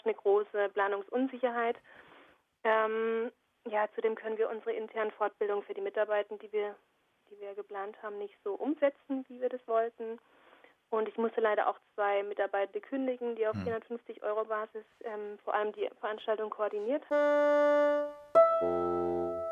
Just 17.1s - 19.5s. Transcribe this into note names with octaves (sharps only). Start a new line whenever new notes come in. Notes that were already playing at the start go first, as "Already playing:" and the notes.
D4
E5
F2